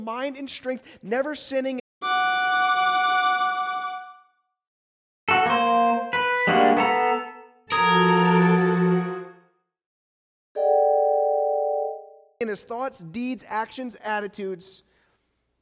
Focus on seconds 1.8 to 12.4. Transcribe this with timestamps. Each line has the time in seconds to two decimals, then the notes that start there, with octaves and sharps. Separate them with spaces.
2.02 F#5 D6
5.29 F#4 A4
5.46 A#3 C5
6.13 B4
6.47 G3 G#3 A#3 D4 F#4
6.77 B3 A4 A#5
7.72 F3 F#4 A4 A#4 D#6 G#6
10.55 G#4 A4 D5 D#5 F#5 G5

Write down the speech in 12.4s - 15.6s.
in his thoughts, deeds, actions, attitudes,